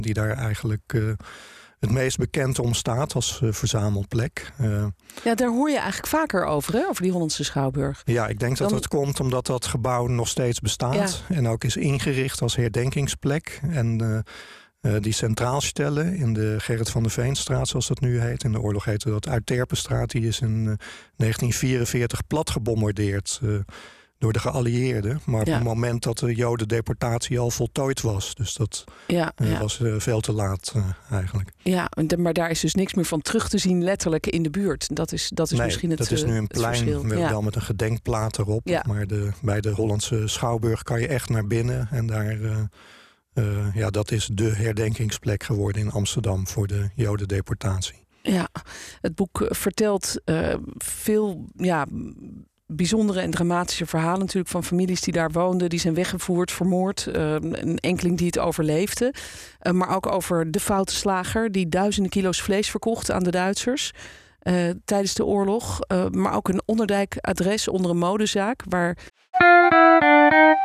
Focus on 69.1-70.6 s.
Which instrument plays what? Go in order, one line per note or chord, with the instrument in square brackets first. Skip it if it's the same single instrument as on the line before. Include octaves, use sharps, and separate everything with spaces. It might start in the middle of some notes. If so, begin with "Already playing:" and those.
[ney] F#5
[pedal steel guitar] F4 [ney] F5
[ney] G5
[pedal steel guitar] E4 [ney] F#5
[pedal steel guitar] D4 [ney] F#5
[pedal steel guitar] D#4 [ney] G5